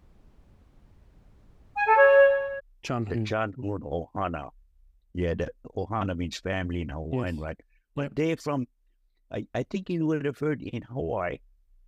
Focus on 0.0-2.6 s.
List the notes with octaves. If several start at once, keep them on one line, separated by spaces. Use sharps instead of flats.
G#5
A4
C#5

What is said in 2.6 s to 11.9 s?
Chan the Hun. Chan Hun Ohana. Yeah, the Ohana means family in Hawaiian, Yes. right? But they're from, I, I think you would have heard in Hawaii